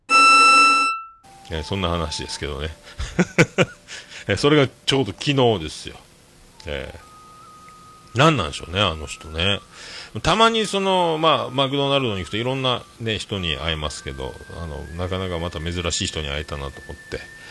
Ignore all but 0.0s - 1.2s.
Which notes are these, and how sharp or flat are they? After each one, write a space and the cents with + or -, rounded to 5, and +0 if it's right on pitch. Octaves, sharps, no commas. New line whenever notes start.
E6 +15